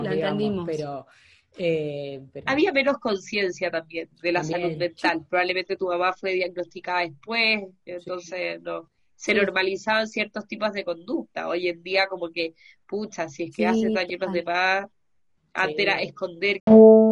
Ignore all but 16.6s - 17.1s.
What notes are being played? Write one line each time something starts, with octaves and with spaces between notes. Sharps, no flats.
A3